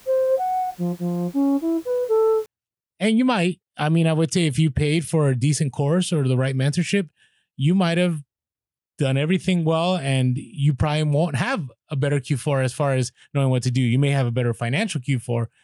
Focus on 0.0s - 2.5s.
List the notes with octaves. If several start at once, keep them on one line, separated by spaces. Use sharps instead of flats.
C5
F#5
F3
F3
C#4
E4
B4
A4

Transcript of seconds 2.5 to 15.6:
And you might. I mean, I would say if you paid for a decent course or the right mentorship, you might have done everything well and you probably won't have a better Q4 as far as knowing what to do. You may have a better financial Q4,